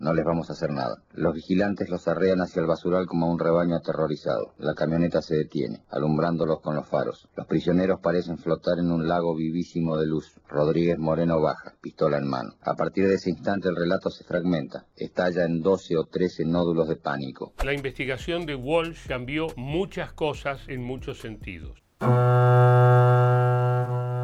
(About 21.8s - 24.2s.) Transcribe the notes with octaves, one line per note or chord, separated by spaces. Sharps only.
B2
B2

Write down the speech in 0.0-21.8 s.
No les vamos a hacer nada. Los vigilantes los arrean hacia el basural como un rebaño aterrorizado. La camioneta se detiene, alumbrándolos con los faros. Los prisioneros parecen flotar en un lago vivísimo de luz. Rodríguez Moreno baja, pistola en mano. A partir de ese instante el relato se fragmenta. Estalla en 12 o 13 nódulos de pánico. La investigación de Walsh cambió muchas cosas en muchos sentidos.